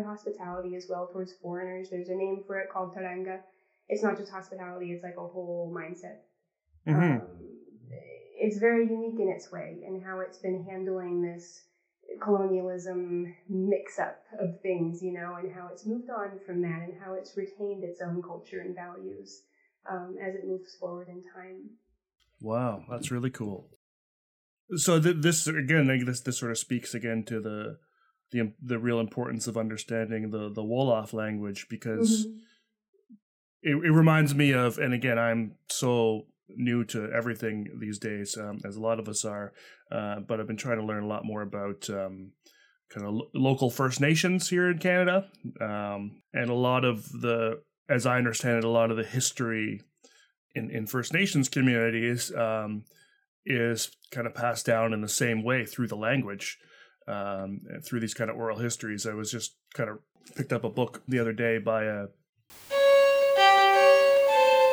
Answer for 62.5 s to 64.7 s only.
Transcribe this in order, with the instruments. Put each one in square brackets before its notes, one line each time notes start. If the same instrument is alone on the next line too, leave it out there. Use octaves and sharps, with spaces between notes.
[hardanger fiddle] C#5
G4
C#5
C5 A5